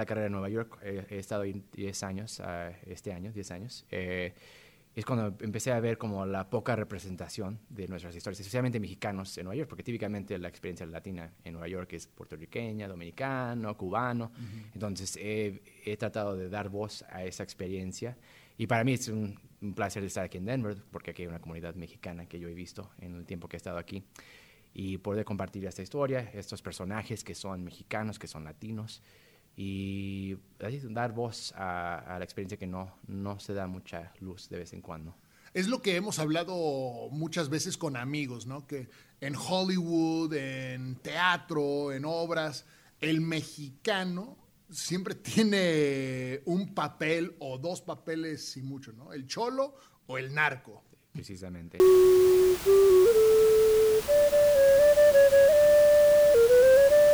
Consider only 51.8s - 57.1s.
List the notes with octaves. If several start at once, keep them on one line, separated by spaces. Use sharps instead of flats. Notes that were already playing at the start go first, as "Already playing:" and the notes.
Already playing: F#4
G4
F#4
A#4
A4
D5
D5
C#5
D5
D5
C#5
C#5
D#5
D5
A#4
B4
C5
C#5
D5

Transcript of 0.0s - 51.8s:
la carrera en Nueva York, eh, he estado ahí 10 años, ah, este año, 10 años, eh, es cuando empecé a ver como la poca representación de nuestras historias, especialmente mexicanos en Nueva York, porque típicamente la experiencia latina en Nueva York es puertorriqueña, dominicano, cubano. Entonces he, tratado de dar voz a esa experiencia. Y para mí es un, un placer estar aquí en Denver, porque aquí hay una comunidad mexicana que yo he visto en el tiempo que he estado aquí y poder compartir esta historia, estos personajes que son mexicanos, que son latinos y dar voz a, la experiencia que no, no se da mucha luz de vez en cuando. Es lo que hemos hablado muchas veces con amigos, ¿no? Que en Hollywood, en teatro, en obras, el mexicano siempre tiene un papel o dos papeles y mucho, ¿no? El cholo o el narco. Precisamente,